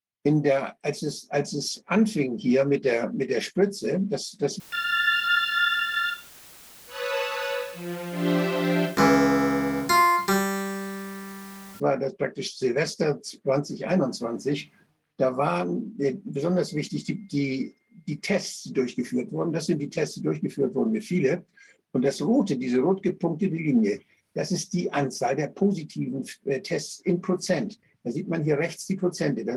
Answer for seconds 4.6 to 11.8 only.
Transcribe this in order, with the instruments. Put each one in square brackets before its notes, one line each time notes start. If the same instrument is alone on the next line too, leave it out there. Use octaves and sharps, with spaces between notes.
[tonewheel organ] F6 A6
[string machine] B4 C#5 A5 D#6 E6 F#6
F3
F3 D4 G4 C5 E5
[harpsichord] C#2 E3
F4
G3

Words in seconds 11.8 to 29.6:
war das praktisch Silvester 2021, da waren äh, besonders wichtig die, die, die Tests, die durchgeführt wurden. Das sind die Tests, die durchgeführt wurden, wie viele. Und das rote, diese rot gepunktete Linie, das ist die Anzahl der positiven äh, Tests in Prozent. Da sieht man hier rechts die Prozente.